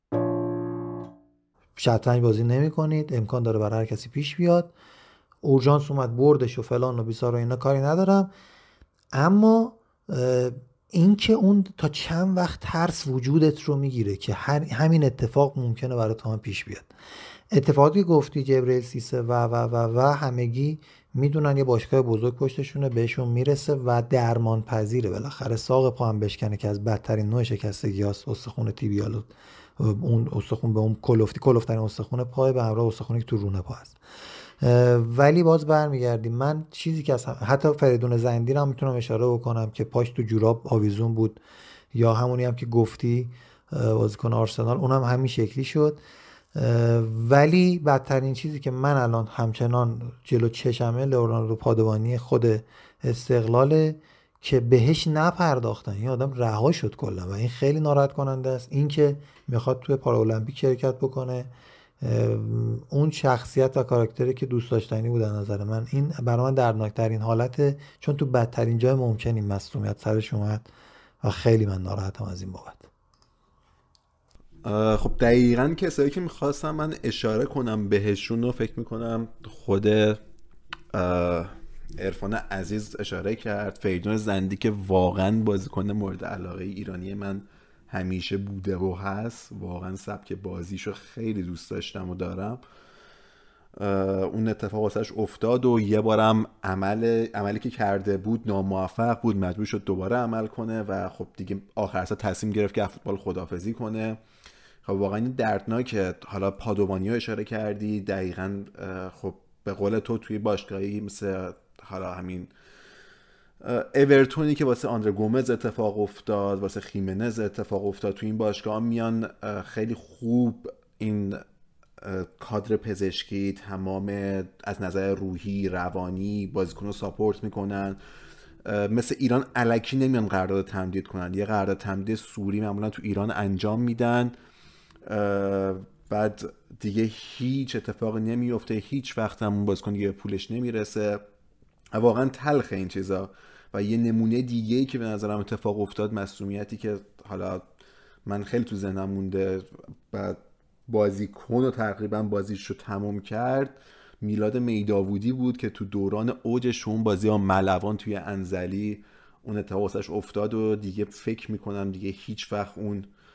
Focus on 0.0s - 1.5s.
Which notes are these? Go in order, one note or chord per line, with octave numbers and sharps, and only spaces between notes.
A#1 F3 C#5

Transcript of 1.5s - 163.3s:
شطرنج بازی نمی کنید. امکان داره برای هر کسی پیش بیاد. اورژانس اومد بردش و فلان و بیسار و اینا کاری ندارم. اما اینکه اون تا چند وقت ترس وجودت رو می‌گیره که هر همین اتفاق ممکنه برای تو هم پیش بیاد. اتفاقی گفتی جبریل سیسه و و و و همگی می‌دونن یه باشگاه بزرگ پشتشونه بهشون می‌رسه و درمان پذیره بالاخره ساق پا هم بشکنه که از بدترین نوع شکستگی هاست استخون تیبیال اون استخون به اون کلفتی کلفترین استخون پای به همراه استخونی که تو رونه پا هست. ولی باز برمیگردیم. من چیزی که از حتی فریدون زندی هم می‌تونم اشاره بکنم که پاش تو جوراب آویزون بود. یا همونی هم که گفتی بازیکن آرسنال اونم همین شکلی شد. ولی بدترین چیزی که من الان همچنان جلو چشمه لورانو پادوانی خود استقلاله. که بهش نپرداختن. این آدم رها شد کلا و این خیلی ناراحت کننده است اینکه می‌خواد توی پارالمپیک شرکت بکنه اون شخصیت و کاراکتری که دوست داشتنی بود نظر من این برای من دردناکترین حالته. چون تو بدترین جای ممکن این مصومیت سرش اومد و خیلی من ناراحتم از این بابت. خب دقیقا کسایی که می‌خواستم من اشاره کنم بهشون رو فکر می‌کنم خود ارفان عزیز اشاره کرد فریدون زندی که واقعا بازیکن مورد علاقه ایرانی من همیشه بوده و هست. واقعا سبک بازیشو خیلی دوست داشتم و دارم. اون اتفاق واسش افتاد و یه بارم عمل عملی که کرده بود ناموفق بود مجبور شد دوباره عمل کنه و خب دیگه آخر تصمیم گرفت که فوتبال خدافزی کنه. خب واقعا دردناکه حالا پادوانی ها اشاره کردی دقیقا خب به قول تو توی باشگاهی مثل حالا همین اورتونی که واسه آندر گومز اتفاق افتاد واسه خیمنز اتفاق افتاد تو این باشگاه میان خیلی خوب این کادر پزشکی تمام از نظر روحی روانی بازیکن رو ساپورت می‌کنن. مثل ایران علکی نمیان قرارداد تمدید کنن. یه قرارداد تمدید سوری معمولا تو ایران انجام میدن. بعد دیگه هیچ اتفاقی نمیفته هیچ وقت هم بازیکن دیگه پولش نمی‌رسه. واقعا تلخه این چیزا. و یه نمونه دیگه که به نظرم اتفاق افتاد مسئولیتی که حالا من خیلی تو ذهنم مونده بعد بازیکن و تقریبا بازیش رو تمام کرد میلاد میداوودی بود که تو دوران اوجش اون بازی ها ملوان توی انزلی اون اتفاق افتاد و دیگه فکر می‌کنم دیگه هیچ وقت اون